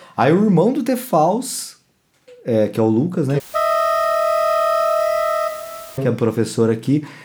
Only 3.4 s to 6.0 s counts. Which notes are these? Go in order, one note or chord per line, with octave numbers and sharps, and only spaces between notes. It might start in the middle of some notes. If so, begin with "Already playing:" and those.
D#5 E5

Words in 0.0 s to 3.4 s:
Aí o irmão do Tefaus, é, que é o Lucas, né?